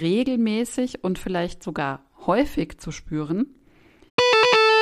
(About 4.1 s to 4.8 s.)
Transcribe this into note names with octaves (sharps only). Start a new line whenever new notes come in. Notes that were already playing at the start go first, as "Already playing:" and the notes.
B4
A4
B4
A4